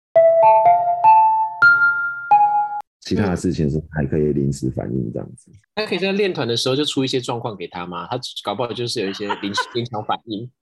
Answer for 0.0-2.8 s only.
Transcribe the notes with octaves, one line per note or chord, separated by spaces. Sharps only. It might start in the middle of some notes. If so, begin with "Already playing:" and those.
E5
A5
F5
A5
F6
G#5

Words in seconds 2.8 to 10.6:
其他的事情，是还可以临时反应这样子。他可以在练团的时候就出一些状况给他吗？他搞不好就是有一些临 临场反应。